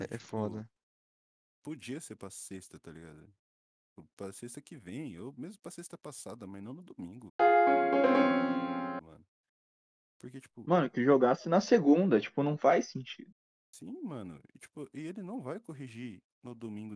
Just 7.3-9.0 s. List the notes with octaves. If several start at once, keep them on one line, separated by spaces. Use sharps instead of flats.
F4 G#4
C#4
C#4
C4
C#4